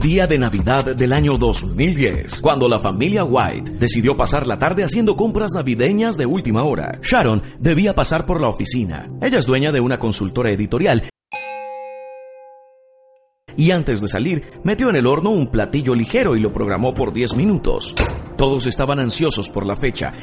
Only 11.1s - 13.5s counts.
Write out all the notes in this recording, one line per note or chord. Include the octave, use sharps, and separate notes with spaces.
C5 G#5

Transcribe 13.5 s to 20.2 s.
y antes de salir metió en el horno un platillo ligero y lo programó por 10 minutos. Todos estaban ansiosos por la fecha